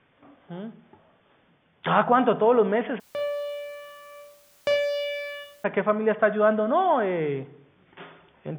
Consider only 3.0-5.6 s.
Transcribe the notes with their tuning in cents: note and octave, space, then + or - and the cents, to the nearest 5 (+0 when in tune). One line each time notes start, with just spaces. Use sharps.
D5 -25
D5 -35